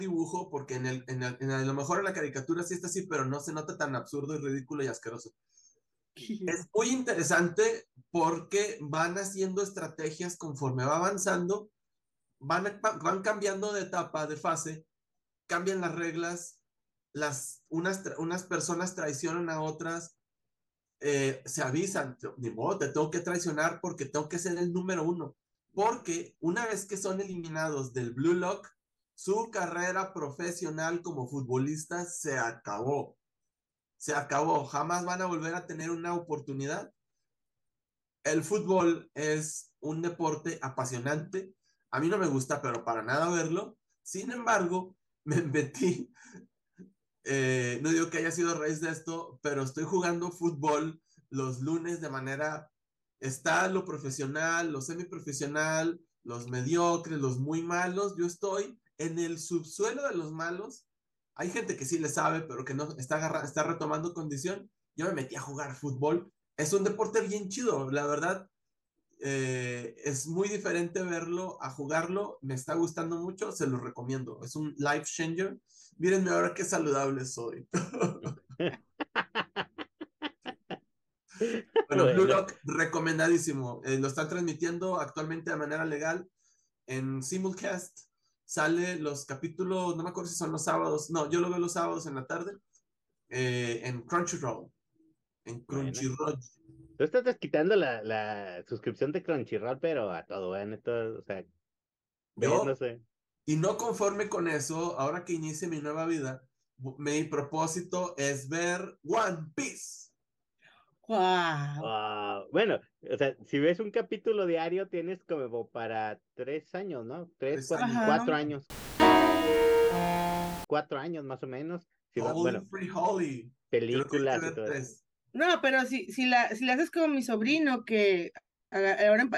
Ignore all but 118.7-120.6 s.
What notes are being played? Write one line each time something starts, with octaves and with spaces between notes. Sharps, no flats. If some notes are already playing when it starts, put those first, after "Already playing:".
F#2 D#4 E4 F#4
A#4
F3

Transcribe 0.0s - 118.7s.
dibujo porque en el, en el- en el- a lo mejor en la caricatura sí está así, pero no se nota tan absurdo y ridículo y asqueroso. Es muy interesante porque van haciendo estrategias conforme va avanzando, van, van cambiando de etapa, de fase, cambian las reglas, las, unas, unas personas traicionan a otras, eh, se avisan, ni modo, te tengo que traicionar porque tengo que ser el número uno. Porque una vez que son eliminados del Blue Lock, su carrera profesional como futbolista se acabó. Se acabó. Jamás van a volver a tener una oportunidad. El fútbol es un deporte apasionante. A mí no me gusta, pero para nada verlo. Sin embargo, me metí. eh, no digo que haya sido raíz de esto, pero estoy jugando fútbol los lunes de manera. Está lo profesional, lo semiprofesional, los mediocres, los muy malos. Yo estoy en el subsuelo de los malos. Hay gente que sí le sabe, pero que no está, agarra- está retomando condición. Yo me metí a jugar fútbol. Es un deporte bien chido, la verdad. eh, es muy diferente verlo a jugarlo. Me está gustando mucho, se lo recomiendo. Es un life changer. Mírenme ahora qué saludable soy. Bueno, Blue. Lock, recomendadísimo. Eh, lo están transmitiendo actualmente de manera legal en Simulcast. Sale los capítulos, no me acuerdo si son los sábados. No, yo lo veo los sábados en la tarde. eh, en Crunchyroll. En Bueno. Crunchyroll. Tú estás desquitando la, la suscripción de Crunchyroll, pero a todo, ¿eh? Neta, o sea, Yo, no sé. y no conforme con eso, ahora que inicie mi nueva vida, mi propósito es ver One Piece. ¡Wow! Ah, bueno, o sea, si ves un capítulo diario, tienes como para tres años, ¿no? Tres, cuatro, años. cuatro años,